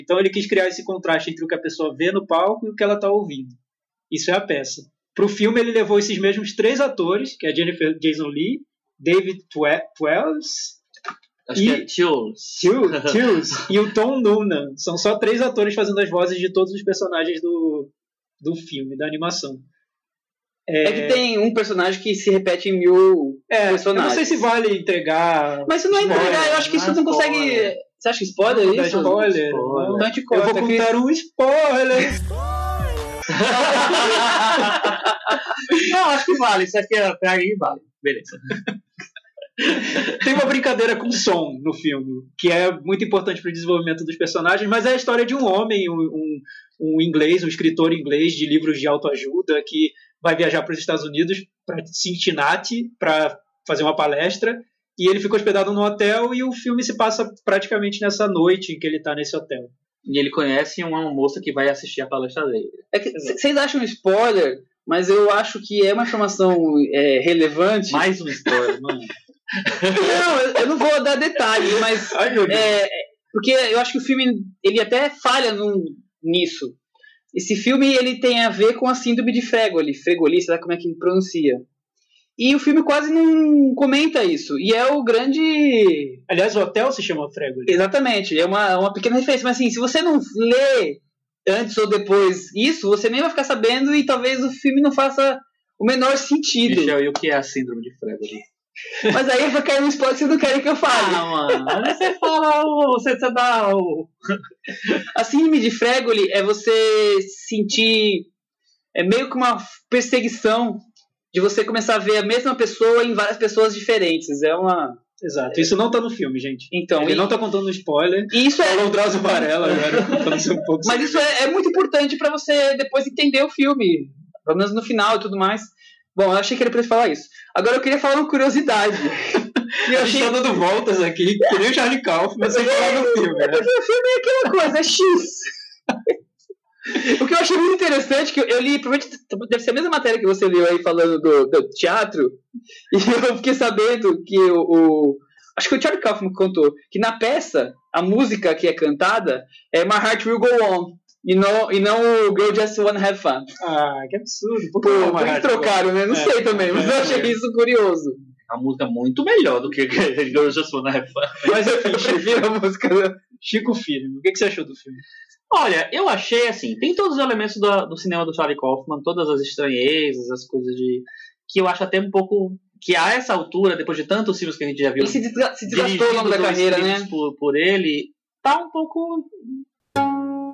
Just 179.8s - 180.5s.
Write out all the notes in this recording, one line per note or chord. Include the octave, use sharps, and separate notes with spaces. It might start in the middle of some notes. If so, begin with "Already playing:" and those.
C#4